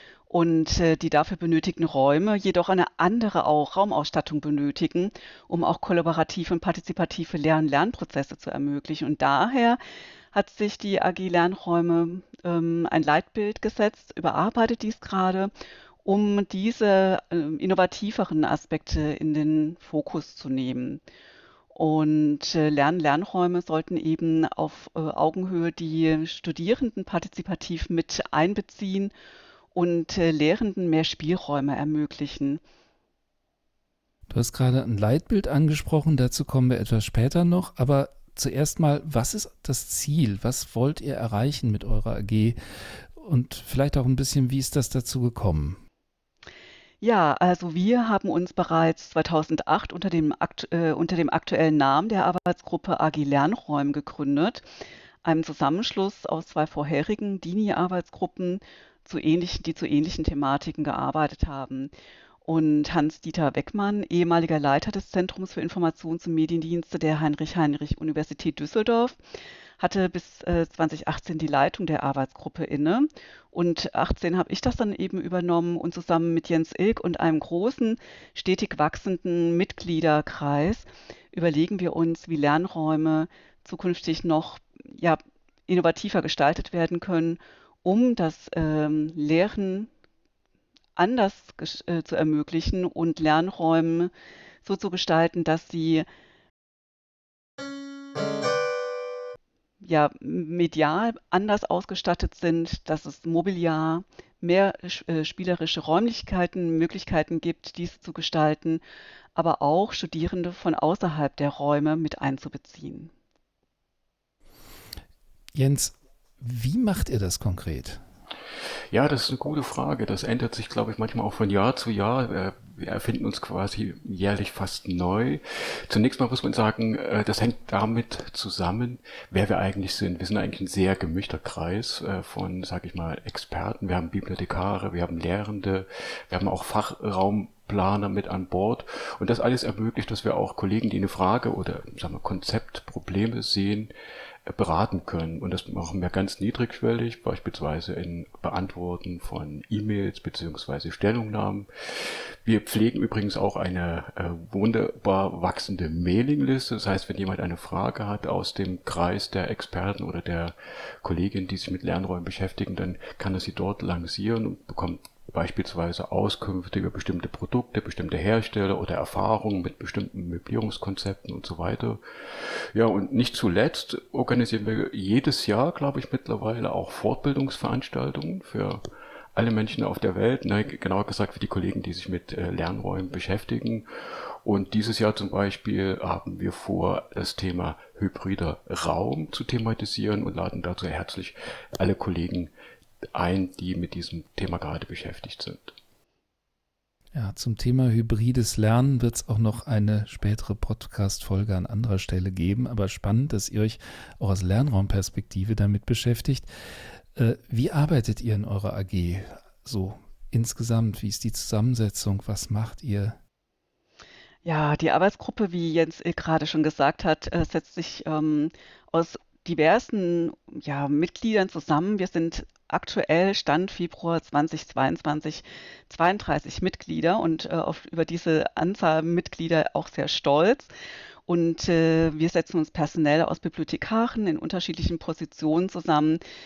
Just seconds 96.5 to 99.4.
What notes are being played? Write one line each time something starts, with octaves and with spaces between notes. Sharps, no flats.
C#4
D3 G#3 C#4
B4 D5 F#5 G5 C6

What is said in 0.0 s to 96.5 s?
und äh, die dafür benötigten Räume jedoch eine andere auch Raumausstattung benötigen, um auch kollaborative und partizipative Lern- Lernprozesse zu ermöglichen. Und daher hat sich die AG Lernräume ähm, ein Leitbild gesetzt, überarbeitet dies gerade, um diese äh, innovativeren Aspekte in den Fokus zu nehmen. Und äh, Lern-Lernräume sollten eben auf äh, Augenhöhe die Studierenden partizipativ mit einbeziehen und äh, Lehrenden mehr Spielräume ermöglichen. Du hast gerade ein Leitbild angesprochen, dazu kommen wir etwas später noch, aber zuerst mal, was ist das Ziel? Was wollt ihr erreichen mit eurer AG? Und vielleicht auch ein bisschen, wie ist das dazu gekommen? Ja, also wir haben uns bereits 2008 unter dem, äh, unter dem aktuellen Namen der Arbeitsgruppe AG Lernräume gegründet, einem Zusammenschluss aus zwei vorherigen DINI-Arbeitsgruppen, zu ähnlichen, die zu ähnlichen Thematiken gearbeitet haben. Und Hans-Dieter Weckmann, ehemaliger Leiter des Zentrums für Informations- und Mediendienste der Heinrich-Heinrich-Universität Düsseldorf, hatte bis äh, 2018 die Leitung der Arbeitsgruppe inne. Und 18 habe ich das dann eben übernommen und zusammen mit Jens Ilk und einem großen, stetig wachsenden Mitgliederkreis überlegen wir uns, wie Lernräume zukünftig noch ja, innovativer gestaltet werden können, um das ähm, Lehren anders äh, zu ermöglichen und Lernräume so zu gestalten, dass sie